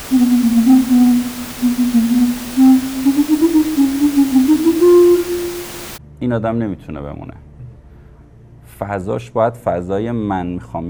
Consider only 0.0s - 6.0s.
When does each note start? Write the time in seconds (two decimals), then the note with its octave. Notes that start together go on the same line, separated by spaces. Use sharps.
0.11 C4
0.18 B3
0.30 B3
0.42 A#3
0.54 A#3
0.65 C4
0.90 B3
1.62 B3
1.77 B3
1.93 A#3
2.09 B3
2.57 C4
3.05 C#4
3.16 D4
3.29 D#4
3.41 E4
3.52 D#4
3.77 C#4
4.01 D4
4.16 C#4
4.32 C4
4.48 D#4
4.64 E4
4.80 F4